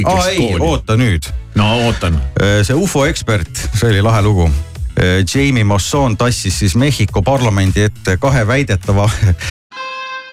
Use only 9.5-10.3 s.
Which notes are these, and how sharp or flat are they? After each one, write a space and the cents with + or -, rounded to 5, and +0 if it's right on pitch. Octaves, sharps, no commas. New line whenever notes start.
C5 +0 G#5 +0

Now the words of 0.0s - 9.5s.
Aa ei, oota nüüd. no ootan. see ufo ekspert, see oli lahe lugu. Jamie Mosson tassis siis Mehhiko parlamendi ette kahe väidetava